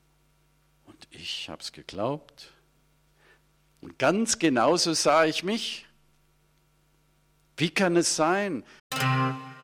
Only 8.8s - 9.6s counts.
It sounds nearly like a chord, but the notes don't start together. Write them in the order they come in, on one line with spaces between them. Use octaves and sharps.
C4 D#3 C3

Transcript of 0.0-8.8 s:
Und ich habe es geglaubt. Und ganz genauso sah ich mich. Wie kann es sein?